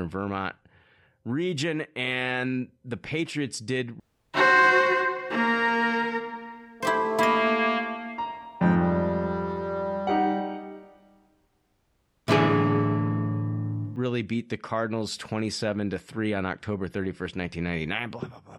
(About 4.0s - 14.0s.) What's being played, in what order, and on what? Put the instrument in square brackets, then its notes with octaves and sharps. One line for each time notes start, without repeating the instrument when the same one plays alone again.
[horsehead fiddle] F#4 C5
A#3 A#4
[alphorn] A3 [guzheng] E4 G4 C5
[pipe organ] A#3 [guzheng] E4 D#5
[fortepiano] A#5
[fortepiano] F2 G#2 [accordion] G5
[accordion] G3
[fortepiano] D#4 G4 F#5
[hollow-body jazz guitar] A2 D3 E3 G#4